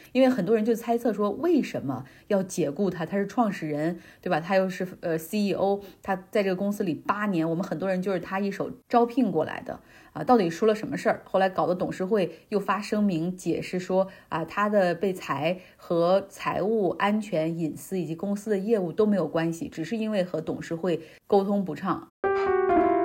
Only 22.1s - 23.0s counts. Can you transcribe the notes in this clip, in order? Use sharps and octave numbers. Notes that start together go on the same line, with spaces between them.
G4
F#4
F4
E4
F4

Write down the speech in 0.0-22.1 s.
因为很多人就猜测说，为什么要解雇他？他是创始人，对吧？他又是呃 CEO，他在这个公司里八年，我们很多人就是他一手招聘过来的 啊。到底出了什么事儿？后来搞得董事会又发声明解释说。啊，他的被裁和财务安全、隐私以及公司的业务都没有关系，只是因为和董事会沟通不畅。